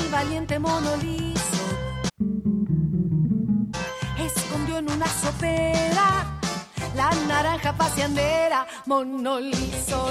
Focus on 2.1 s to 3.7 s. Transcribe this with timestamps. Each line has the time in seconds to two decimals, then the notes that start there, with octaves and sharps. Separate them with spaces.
2.20 D2 G3 A3
2.45 D2 F#3 G#3
2.69 D2 D#3 F3
2.93 C2 E3 F#3
3.11 D#3 F3
3.17 C2
3.24 A#3
3.29 G3 A3
3.42 A#2
3.48 G#3 A#3